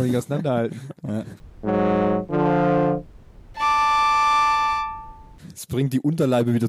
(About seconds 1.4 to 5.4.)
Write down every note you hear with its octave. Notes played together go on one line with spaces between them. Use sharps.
G#2 F#3
D3 F3
A5 D6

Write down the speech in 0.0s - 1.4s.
man nicht auseinanderhalten. Ja.